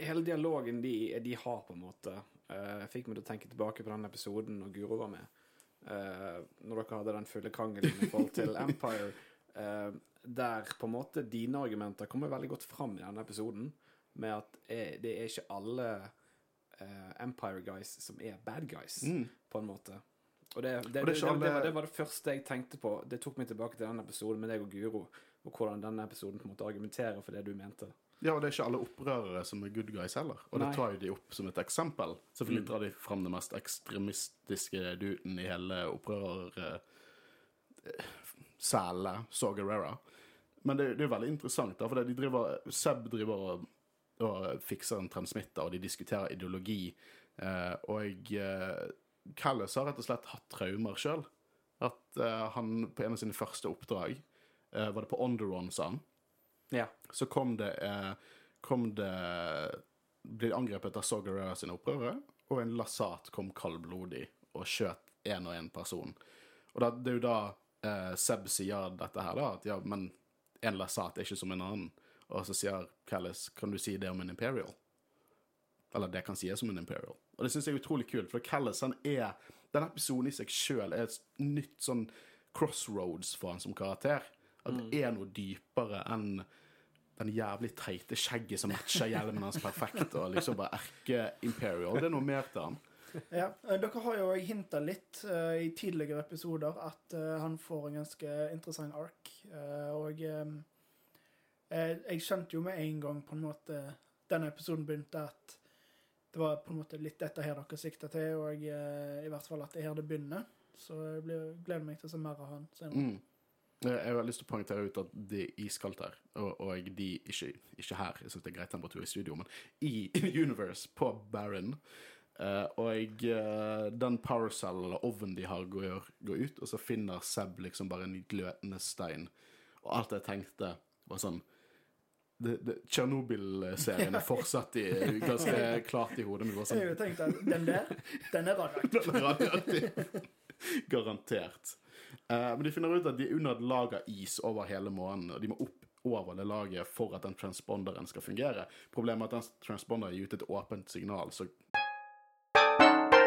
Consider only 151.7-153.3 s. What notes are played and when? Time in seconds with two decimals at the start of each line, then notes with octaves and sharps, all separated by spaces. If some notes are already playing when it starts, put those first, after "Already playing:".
151.74 G#5
152.55 A4 D5 G5 G#5 D6 D#6
152.79 C#4 D#4 F#5 A5 C6 E6
153.12 A#4 C5 G5 A5 C6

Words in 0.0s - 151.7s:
Hele dialogen de, de har, på en måte, uh, fikk meg til å tenke tilbake på den episoden når Guro var med. Uh, når dere hadde den fulle krangelen i forhold til Empire. Uh, der på en måte dine argumenter kommer veldig godt fram i denne episoden. Med at eh, det er ikke alle uh, Empire guys som er bad guys, på en måte. Og det, det, Mm. Og det alle- var, det var det første jeg tenkte på. Det tok meg tilbake til den episoden med deg og Guro. Og hvordan denne episoden på en måte argumenterer for det du mente. Ja, og det er ikke alle opprørere som er good guys heller. Og Nei. det tar jo de opp som et eksempel. Selvfølgelig drar de fram det mest ekstremistiske duden i hele opprørersælet, Saw Gerrera. Men det, det er jo veldig interessant, da, for de driver, Seb driver og, og fikser en transmitter, og de diskuterer ideologi. Eh, og eh, Callis har rett og slett hatt traumer sjøl. At eh, han på en av sine første oppdrag Var det på Onderon, sa han? Ja. så kom det, eh, kom det Ble angrepet av Sogarera sine opprørere, og en lasat kom kaldblodig og skjøt én og én person. Og da, det er jo da eh, Seb sier dette her, da, at ja, men en lasat er ikke som en annen. Og så sier Callis, kan du si det om en Imperial? Eller det kan sies som en Imperial. Og det syns jeg er utrolig kult, for Callis han er Den episoden i seg sjøl er et nytt sånn crossroads for han som karakter. At det er noe dypere enn den jævlig teite skjegget som matcher hjelmen hans perfekt, og liksom bare erke-imperial. Det er noe mer til han. Ja, eh, Dere har jo hinta litt uh, i tidligere episoder at uh, han får en ganske interessant ark. Uh, og eh, jeg skjønte jo med en gang på en måte denne episoden begynte, at det var på en måte litt dette her dere sikta til, og eh, i hvert fall at det er her det begynner. Så jeg blir, gleder meg til å se mer av han senere. Mm. Jeg har lyst til å poengtere ut at det er iskaldt her, og, og de ikke, ikke her, jeg syns det er greit temperatur i studio, men i Universe, på Baron. Uh, og uh, den power cell eller ovnen de har, går, går ut, og så finner Seb liksom bare en glødende stein. Og alt jeg tenkte, var sånn Tsjernobyl-serien er fortsatt i, ganske klart i hodet mitt. Sånn. Jeg har Sånn, jo tenkt at den der, den er radioaktiv. Garantert. Uh, men de finner ut at de er under et lag av is over hele månen, og de må opp over det laget for at den transponderen skal fungere. Problemet er at den transponderen gir ut et åpent signal, så